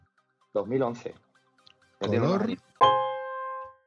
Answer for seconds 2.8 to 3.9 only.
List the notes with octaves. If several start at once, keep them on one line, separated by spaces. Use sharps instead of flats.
C5 G#5 C6 G7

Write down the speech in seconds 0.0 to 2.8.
2011. Ya tiene Color unos años.